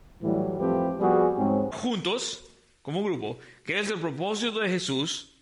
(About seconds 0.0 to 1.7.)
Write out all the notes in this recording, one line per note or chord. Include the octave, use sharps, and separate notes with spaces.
A2 E3 F#3 G3
F2 F3 A3 C4 G4 B4
F3 G3 B3 F#4 G#4
G#2 C4 C#4